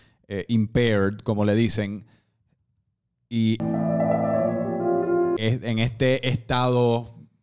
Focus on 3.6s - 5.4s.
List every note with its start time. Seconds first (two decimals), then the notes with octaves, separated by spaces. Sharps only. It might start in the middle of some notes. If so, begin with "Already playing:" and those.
Already playing: A2 E3 D5
3.74 E5
3.89 D5
4.00 E5
4.11 E5
4.23 D5
4.33 A#2 F3 C#5
4.64 G4
4.80 F4
5.02 F4